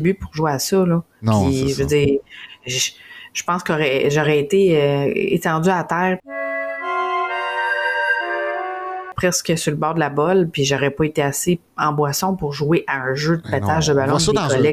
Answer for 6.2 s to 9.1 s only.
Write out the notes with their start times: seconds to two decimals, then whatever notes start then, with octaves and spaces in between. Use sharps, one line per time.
6.26 C#4 E5
6.80 F#4 F5 C6 F6
7.27 B4 D5 A#5 G6
8.20 F4 G#4 D5 F5
8.53 F#4